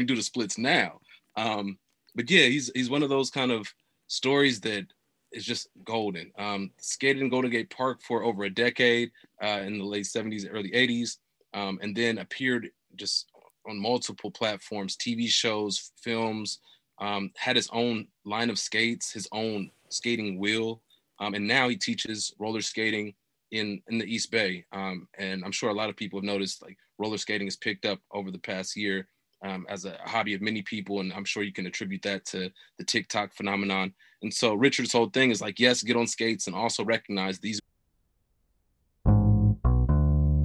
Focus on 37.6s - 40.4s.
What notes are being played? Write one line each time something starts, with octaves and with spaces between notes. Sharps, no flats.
A1 G#2
B1
D2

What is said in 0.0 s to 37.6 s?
me do the splits now." Um, but yeah, he's he's one of those kind of stories that is just golden. Um, skated in Golden Gate Park for over a decade uh, in the late '70s, early '80s, um, and then appeared just on multiple platforms, TV shows, films, um, had his own line of skates, his own skating wheel. Um, and now he teaches roller skating in, in the East Bay. Um, and I'm sure a lot of people have noticed like roller skating has picked up over the past year um, as a hobby of many people, and I'm sure you can attribute that to the TikTok phenomenon. And so Richard's whole thing is like, yes, get on skates, and also recognize these